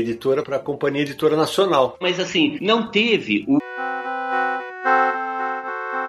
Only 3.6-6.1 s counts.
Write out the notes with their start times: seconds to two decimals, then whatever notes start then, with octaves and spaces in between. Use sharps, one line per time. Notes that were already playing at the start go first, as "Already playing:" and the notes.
Already playing: F#4 B4
3.77 C4
4.04 C4
4.32 F#4
4.59 F#4
4.85 C4 A4 C5
5.13 C4
5.39 F#4
5.67 F#4
5.93 C4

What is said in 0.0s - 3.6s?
editora para a Companhia Editora Nacional. Mas assim, não teve o